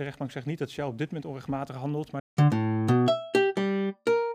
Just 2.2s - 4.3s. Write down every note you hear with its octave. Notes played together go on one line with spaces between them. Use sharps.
D3
A2
B2
E5
G4
G3
A#4